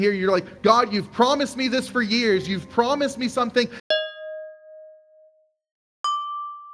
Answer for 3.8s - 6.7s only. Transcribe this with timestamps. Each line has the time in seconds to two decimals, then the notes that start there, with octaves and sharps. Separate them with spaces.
3.90 D#5
6.04 D6